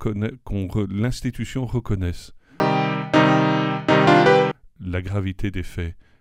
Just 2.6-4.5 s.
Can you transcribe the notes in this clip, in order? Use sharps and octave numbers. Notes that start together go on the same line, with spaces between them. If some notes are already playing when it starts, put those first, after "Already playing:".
Already playing: C3 D#3 G3 D#4 G4
C3 D#3 G3 D#4
C3 D#3 G3 D#4
D4 F4
G4 B4